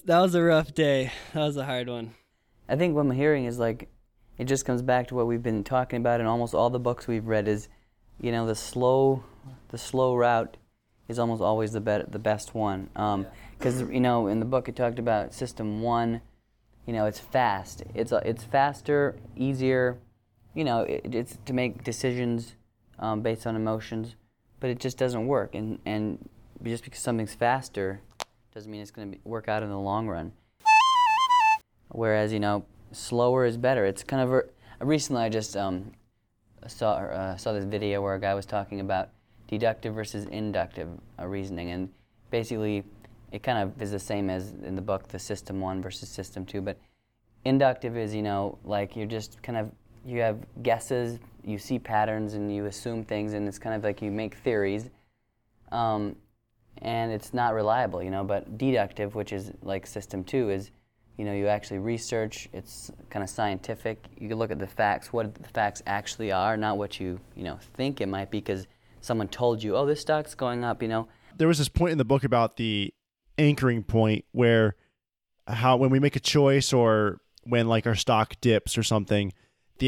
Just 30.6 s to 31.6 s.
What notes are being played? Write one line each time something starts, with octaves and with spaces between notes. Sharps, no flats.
A5
C6
B5
A5
C6
B5
A5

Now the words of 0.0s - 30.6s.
that was a rough day. That was a hard one. I think what I'm hearing is like, it just comes back to what we've been talking about in almost all the books we've read. Is, you know, the slow, the slow route is almost always the bet the best one. Because you know, in the book it talked about system one. You know, it's fast. It's uh, it's faster, easier. You know, it, it's to make decisions um, based on emotions, but it just doesn't work. And and just because something's faster doesn't mean it's going to work out in the long run.